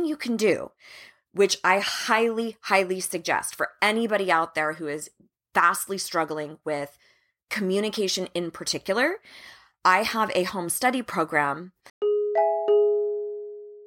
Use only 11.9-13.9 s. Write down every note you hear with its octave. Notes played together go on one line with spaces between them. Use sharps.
G#4
E5 G#5
G#4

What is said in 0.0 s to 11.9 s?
you can do which I highly, highly suggest for anybody out there who is vastly struggling with communication in particular. I have a home study program